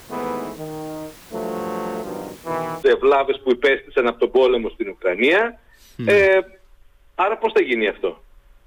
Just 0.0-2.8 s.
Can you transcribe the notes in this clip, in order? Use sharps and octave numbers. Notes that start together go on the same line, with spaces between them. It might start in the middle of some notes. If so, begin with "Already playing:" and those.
D#2 G#2 E3 A3 B3
D#3
G2 F3 F#3 A3
G2 B2 D#3 F3 F#3
B2 D#3 E3